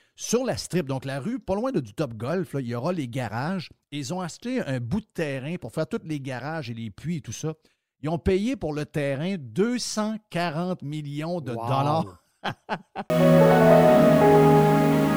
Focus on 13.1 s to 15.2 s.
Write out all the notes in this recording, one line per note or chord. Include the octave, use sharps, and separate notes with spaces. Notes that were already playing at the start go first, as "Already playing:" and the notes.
Already playing: E3 B3 F#4 D#5
C#5
A4
F#5
E5
D#5
D#2 D#3 G#3 C#4
G#4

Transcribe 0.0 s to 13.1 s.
sur la strip, donc la rue, pas loin de, du Top Golf, il y aura les garages. ils ont acheté un bout de terrain pour faire tous les garages et les puits et tout ça. Ils ont payé pour le terrain 240 millions de dollars.